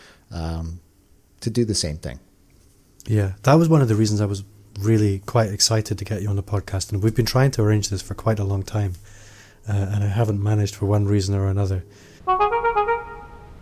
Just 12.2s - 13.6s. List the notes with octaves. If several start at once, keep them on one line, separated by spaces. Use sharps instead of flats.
F#4
G#4
A#4
A#4
G#4
A#4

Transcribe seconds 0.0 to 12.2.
um, to do the same thing. Yeah, that was one of the reasons I was really quite excited to get you on the podcast. And we've been trying to arrange this for quite a long time. Uh, and I haven't managed for one reason or another.